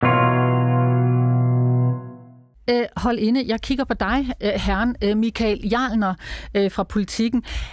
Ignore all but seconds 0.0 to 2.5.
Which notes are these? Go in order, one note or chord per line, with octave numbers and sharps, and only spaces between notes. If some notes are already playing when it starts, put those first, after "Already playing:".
B2 E3 F#3 F4 C#5